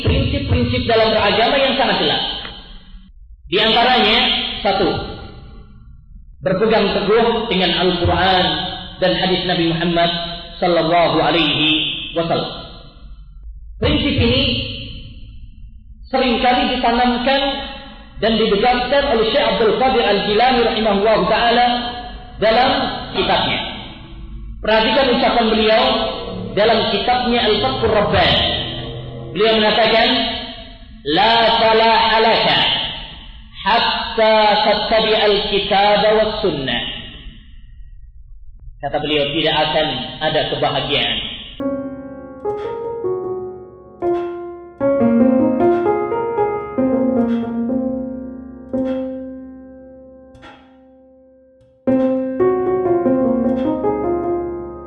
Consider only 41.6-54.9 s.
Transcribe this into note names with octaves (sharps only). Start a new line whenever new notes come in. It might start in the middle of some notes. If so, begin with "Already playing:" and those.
Already playing: C4 C#4
G#4
A#4
A#4
F#4
F#4
F4
C#4
A#3
C4
D#4
F4
G#4
A#4
G#4
C4
A#3
C4
A#3
A#3
C4
C4
C4
F#4
F#4
F4
C4
A#3
C4
D#4
G#4
F4
F4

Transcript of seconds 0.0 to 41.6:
prinsip-prinsip dalam beragama yang sangat jelas. Di antaranya, satu, berpegang teguh dengan Al-Quran dan hadis Nabi Muhammad Sallallahu Alaihi Wasallam. Prinsip ini sering kali ditanamkan dan dibegaskan oleh Syekh Abdul Qadir Al-Jilani rahimahullah taala dalam kitabnya. Perhatikan ucapan beliau dalam kitabnya Al-Fathur Rabban. Beliau mengatakan, "La salaha laka hatta tattabi al-kitab was sunnah." Kata beliau, tidak akan ada kebahagiaan.